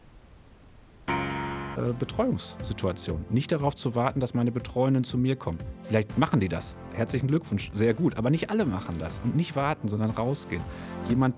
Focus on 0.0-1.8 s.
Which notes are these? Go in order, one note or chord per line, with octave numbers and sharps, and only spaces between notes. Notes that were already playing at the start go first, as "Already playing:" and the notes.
C#2 F#2 F4 A#5 C#7 D7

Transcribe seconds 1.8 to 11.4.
äh, Betreuungssituation. Nicht darauf zu warten, dass meine Betreuenden zu mir kommen. Vielleicht machen die das. Herzlichen Glückwunsch, sehr gut. Aber nicht alle machen das. Und nicht warten, sondern rausgehen. Jemand